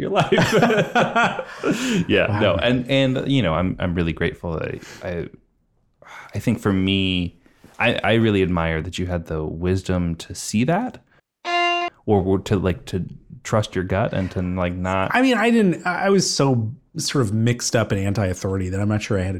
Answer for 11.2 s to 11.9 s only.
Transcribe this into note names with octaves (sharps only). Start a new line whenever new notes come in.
F4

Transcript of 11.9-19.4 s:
or to like to trust your gut and to like not. I mean, I didn't. I was so sort of mixed up and anti-authority that I'm not sure I had a